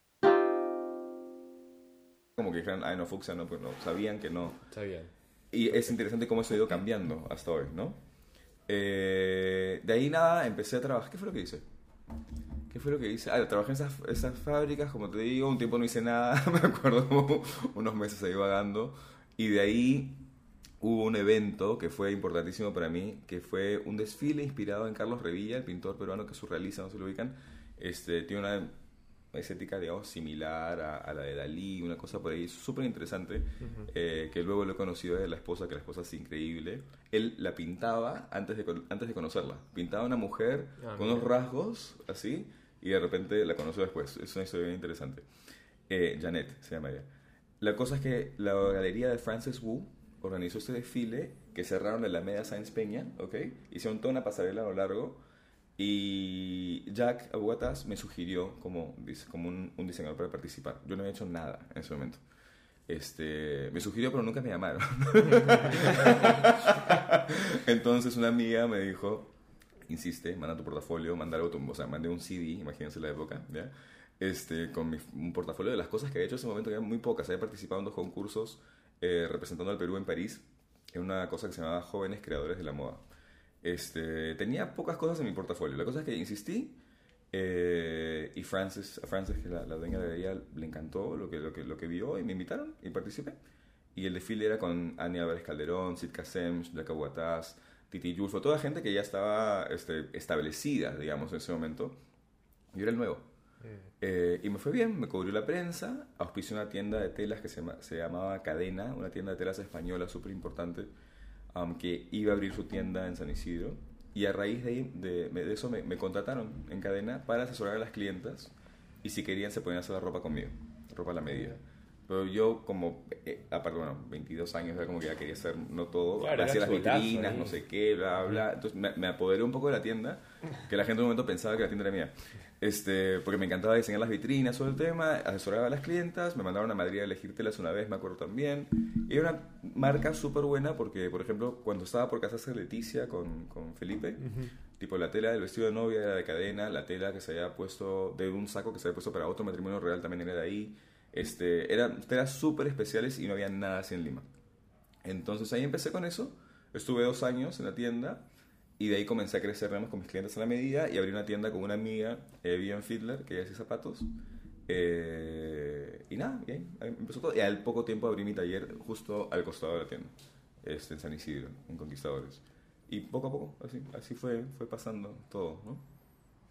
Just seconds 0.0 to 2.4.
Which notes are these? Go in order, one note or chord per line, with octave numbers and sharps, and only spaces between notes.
C4 D#4 F4 G4